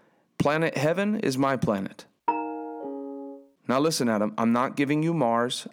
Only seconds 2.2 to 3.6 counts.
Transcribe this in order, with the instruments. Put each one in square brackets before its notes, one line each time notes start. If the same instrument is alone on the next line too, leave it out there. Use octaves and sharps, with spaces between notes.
[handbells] D#4 A#4 F5 G#5 [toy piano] A#5
[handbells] C#4 G#4 C#5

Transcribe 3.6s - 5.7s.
Now listen, Adam, I'm not giving you Mars.